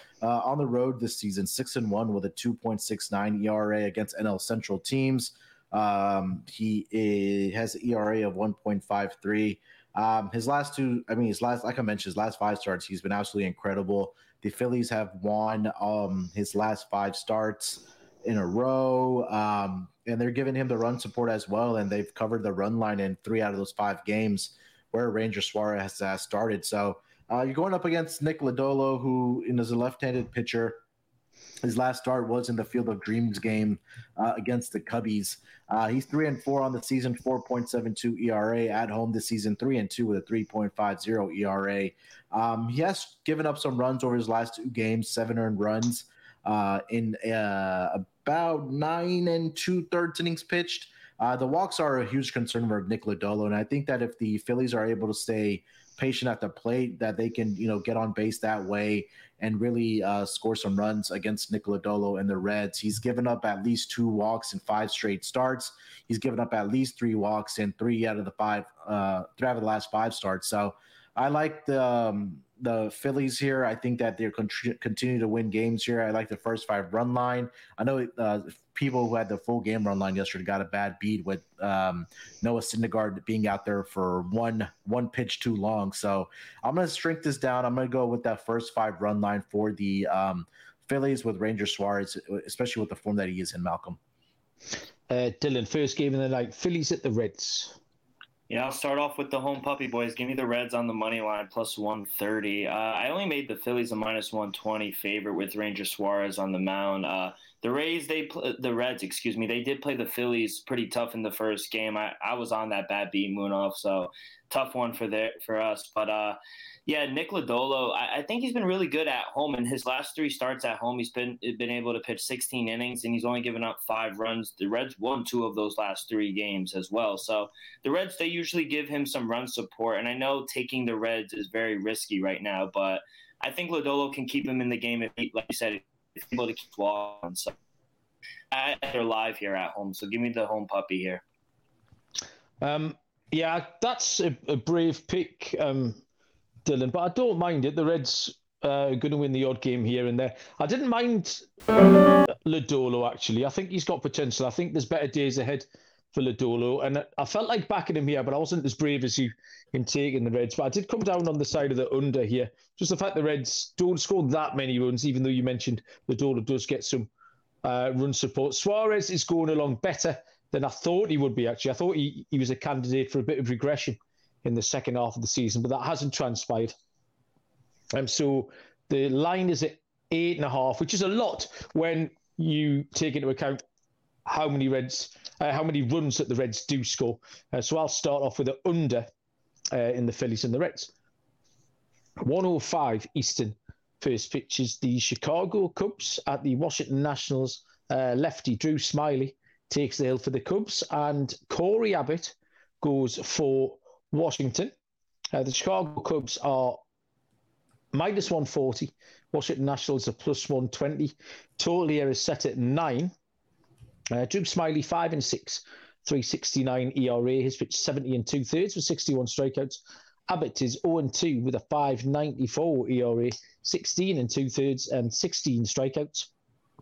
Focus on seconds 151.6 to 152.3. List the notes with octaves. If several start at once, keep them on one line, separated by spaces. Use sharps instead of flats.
A3
F#3 G3 B3 F#4 C#5
D4
C#4